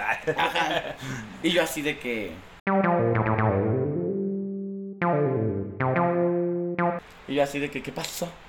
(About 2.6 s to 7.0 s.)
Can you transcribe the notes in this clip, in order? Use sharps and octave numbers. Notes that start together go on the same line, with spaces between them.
G3
F3
A#2
A2
A2
A2
G2
A2
C3
D3
F3
G3
F3
D3
C3
A2
G2
C3
F3
F3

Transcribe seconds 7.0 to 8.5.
Y yo así de que, ¿qué pasó?